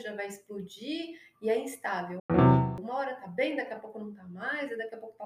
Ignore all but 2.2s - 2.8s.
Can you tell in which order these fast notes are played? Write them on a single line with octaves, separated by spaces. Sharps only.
E2 F#3 C3